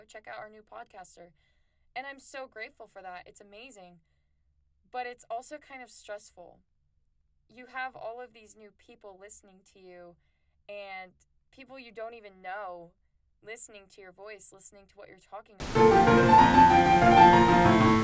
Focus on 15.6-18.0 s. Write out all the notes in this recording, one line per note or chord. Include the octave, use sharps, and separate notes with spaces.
A#2 A4
F3 G4
A#2 A#4
C5
A#2
A5
F2 A#5
F2 A5
F3 G5
F3 G5
A#2 F5
G5
F3 A5
A#2 A#5
F3
A2
A2